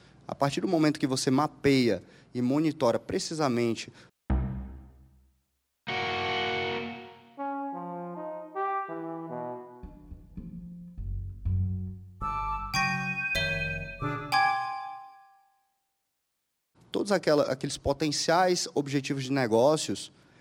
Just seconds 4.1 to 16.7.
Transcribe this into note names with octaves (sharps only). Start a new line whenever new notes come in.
C2
A#3 F#4
C#4
F3
D#4
G4
E3
B2
D4
E3
F3
F#1
F#2
G1 A5 D6 E6
C#3 F#3 G5 C#6 G6 A#6 D#7
F1 D#3 C#5 E5 G7
B2 D3 D4 G#4 D6 E6
G5 G#5 C6 D6 G#6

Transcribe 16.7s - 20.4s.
todos aquela, aqueles potenciais objetivos de negócios,